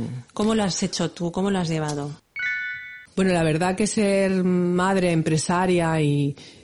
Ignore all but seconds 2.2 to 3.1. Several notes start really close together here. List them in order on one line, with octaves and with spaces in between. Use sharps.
C#7 F#6 B6 A6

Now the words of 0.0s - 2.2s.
¿Cómo lo has hecho tú? ¿Cómo lo has llevado?